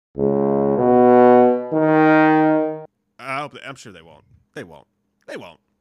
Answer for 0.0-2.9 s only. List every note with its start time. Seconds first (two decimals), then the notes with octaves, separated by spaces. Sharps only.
0.17 C#2
0.77 B2
1.73 D#3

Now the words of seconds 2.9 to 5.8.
I hope. They, I'm sure they won't. They won't. They won't.